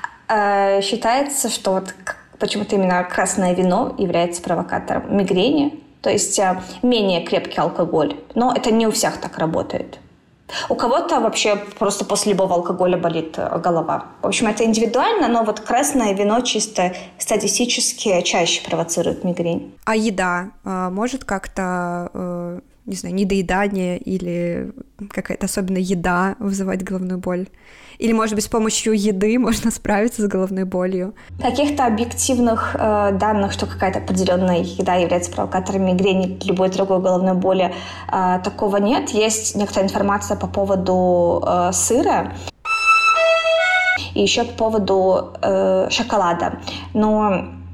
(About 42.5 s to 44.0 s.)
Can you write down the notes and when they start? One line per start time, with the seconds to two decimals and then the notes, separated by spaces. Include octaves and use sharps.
42.67 E6
43.16 E5
43.60 F#5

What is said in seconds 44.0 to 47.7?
и еще по поводу э, шоколада. Но